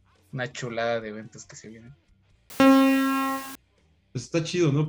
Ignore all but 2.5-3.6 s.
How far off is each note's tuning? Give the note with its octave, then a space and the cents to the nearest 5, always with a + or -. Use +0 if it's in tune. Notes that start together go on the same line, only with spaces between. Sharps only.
C4 +45